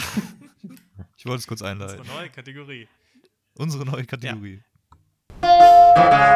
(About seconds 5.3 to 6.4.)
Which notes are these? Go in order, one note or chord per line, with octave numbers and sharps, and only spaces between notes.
F4
F4 A4
F2 A2 E3
C#3 G#3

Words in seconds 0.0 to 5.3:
ich wollte es kurz Das ist einleiten. eine neue Kategorie. Unsere neue Kategorie.